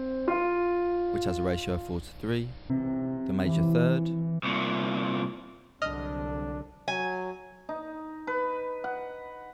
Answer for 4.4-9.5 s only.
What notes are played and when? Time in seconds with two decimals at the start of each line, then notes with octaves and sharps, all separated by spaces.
4.43 C2 A#2
5.82 C2 D3 F#3 D4 D#5 F6
6.88 F#3 G#5
7.69 D#4
8.27 B4
8.84 F#5